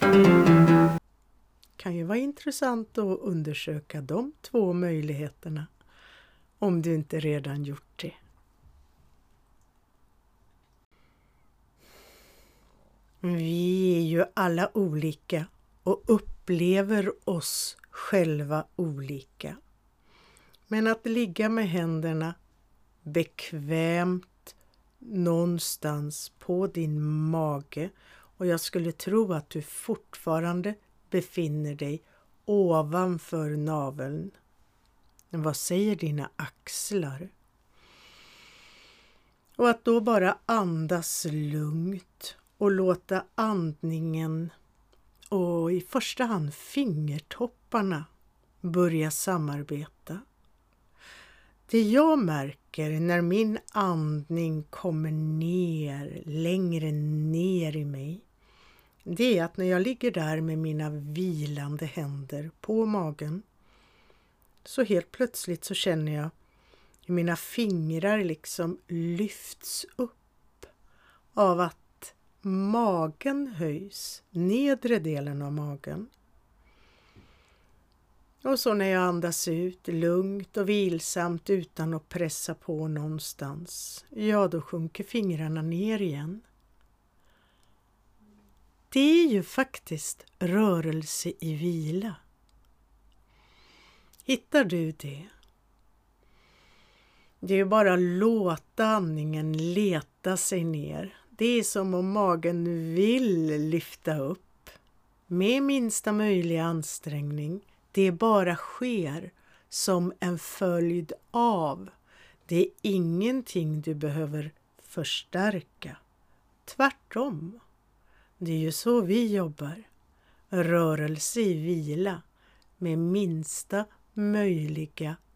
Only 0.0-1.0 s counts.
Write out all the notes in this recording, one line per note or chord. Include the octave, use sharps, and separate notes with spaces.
G2 G3
G3
F2 F3
E2 E3
E2 E3